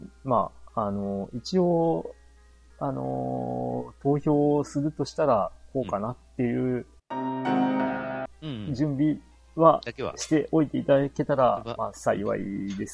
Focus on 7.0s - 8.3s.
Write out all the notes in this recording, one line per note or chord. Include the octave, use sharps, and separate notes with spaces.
C3 A#5
D#3 G#3 C4 F#5
C2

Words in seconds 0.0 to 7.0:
まあ、あの、一応、あの、投票するとしたら、こうかなっていう